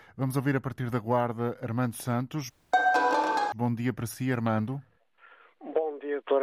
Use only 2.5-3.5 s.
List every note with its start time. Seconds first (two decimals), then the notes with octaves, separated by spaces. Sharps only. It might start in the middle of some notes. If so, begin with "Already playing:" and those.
2.73 F#5 G6
2.94 C#3 E4 B4
3.11 D#4 C5 D5 A5
3.24 F#3 A3
3.37 G#4